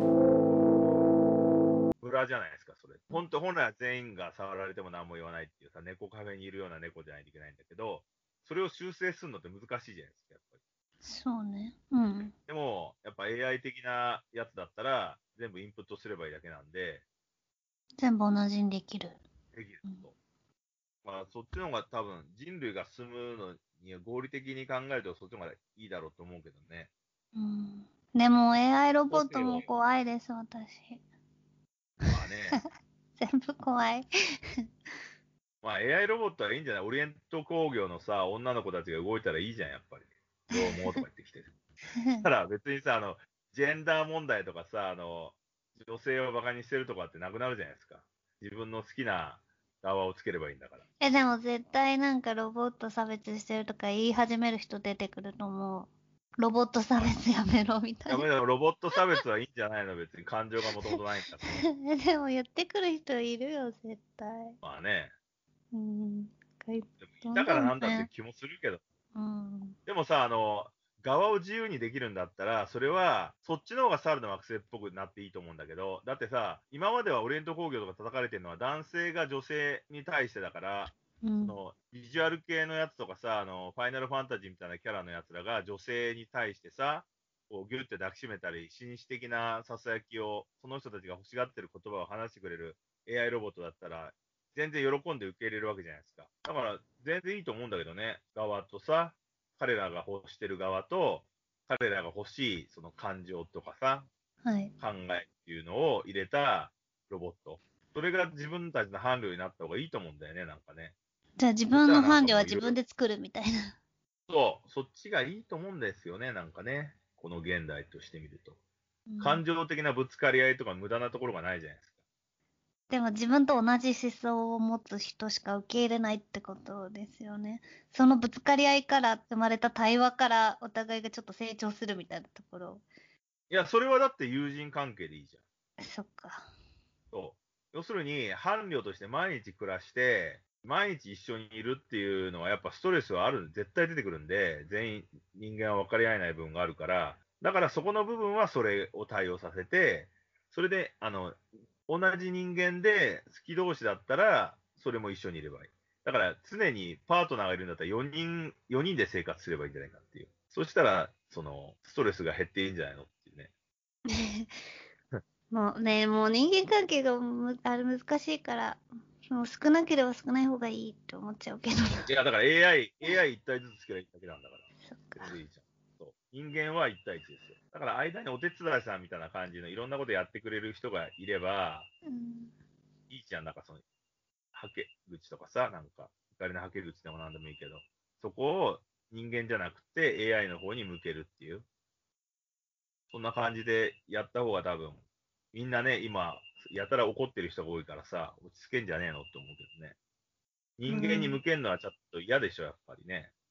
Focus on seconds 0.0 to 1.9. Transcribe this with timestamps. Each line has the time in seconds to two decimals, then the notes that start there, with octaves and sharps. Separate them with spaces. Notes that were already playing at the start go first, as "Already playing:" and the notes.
Already playing: A2 E3 A3 C4
0.14 C5
0.44 A#4
0.75 A#4
1.05 A#4
1.35 A#4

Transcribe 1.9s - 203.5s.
ムラじゃないですか、それ。本当本来は全員が触られても何も言わないっていうさ、猫カフェにいるような猫じゃないといけないんだけど、それを修正するのって難しいじゃないですか、やっぱり。そうね。うん。でも、やっぱ AI 的なやつだったら、全部インプットすればいいだけなんで、全部同じにできる。できると。まあ、そっちの方が多分、人類が進むのには合理的に考えるとそっちの方がいいだろうと思うけどね。うん。でも AI ロボットも怖いです、私。まあね。全部怖い。まあ AI ロボットはいいんじゃない？オリエント工業のさ、女の子たちが動いたらいいじゃん、やっぱり。どう思う？とか言ってきて。ただ別にさ、あの、ジェンダー問題とかさ、あの、女性を馬鹿にしてるとかってなくなるじゃないですか。自分の好きな側をつければいいんだから。え、でも絶対なんかロボット差別してるとか言い始める人出てくると思う。ロボット差別やめろみたいな。ダメだよ、ロボット差別はいいんじゃないの？別に感情がもともとないんだから。え でも言ってくる人いるよ、絶対。まあね。うん。だからなんだって気もするけど。うん。でもさ、あの、側を自由にできるんだったら、それは、そっちの方が猿の惑星っぽくなっていいと思うんだけど、だってさ、今まではオリエント工業とか叩かれてるのは男性が女性に対してだから、うんそ。のビジュアル系のやつとかさ、あの、ファイナルファンタジーみたいなキャラのやつらが女性に対してさ、こうギュッて抱きしめたり、紳士的な囁きを、その人たちが欲しがってる言葉を話してくれる AI ロボットだったら、全然喜んで受け入れるわけじゃないですか。だから、全然いいと思うんだけどね。側とさ、彼らが欲してる側と、彼らが欲しい、その感情とかさ、はい。考えっていうのを入れたロボット。それが自分たちの伴侶になった方がいいと思うんだよね、なんかね。じゃあ自分の伴侶は自分で作るみたいな。そう、そっちがいいと思うんですよね、なんかね。この現代としてみると。うん感情的なぶつかり合いとか無駄なところがないじゃないですか。でも自分と同じ思想を持つ人しか受け入れないってことですよね。そのぶつかり合いから生まれた対話からお互いがちょっと成長するみたいなところ。いや、それはだって友人関係でいいじゃん。そっか。そう。要するに、伴侶として毎日暮らして、毎日一緒にいるっていうのはやっぱストレスはある、絶対出てくるんで、全員人間は分かり合えない部分があるから、だからそこの部分はそれを対応させて、それで、あの、同じ人間で好き同士だったら、それも一緒にいればいい。だから常にパートナーがいるんだったら4人、4人で生活すればいいんじゃないかっていう。そしたら、その、ストレスが減っていいんじゃないのっていうね。もうね、もう人間関係がむあれ難しいから、もう少なければ少ない方がいいって思っちゃうけどな。いや、だから AI、AI 一体ずつつけばいいだけなんだから。そっか。全然いいじゃん。人間は一対一ですよ。だから間にお手伝いさんみたいな感じのいろんなことやってくれる人がいれば、いいじゃん。なんかその、はけ口とかさ、なんか、怒りのはけ口でもなんでもいいけど、そこを 人間じゃなくて AI の方に向けるっていう。そんな感じでやった方が多分、みんなね、今、やたら怒ってる人が多いからさ、落ち着けんじゃねえのって思うけどね。人間に向けるのはちょっと嫌でしょ、やっぱりね。